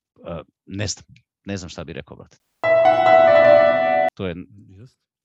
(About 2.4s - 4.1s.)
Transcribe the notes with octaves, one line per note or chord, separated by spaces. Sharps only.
E5
F#5
E5
D5
E5
D5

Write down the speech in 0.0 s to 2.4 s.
uh, ne znam, ne znam šta bi rekao, brate.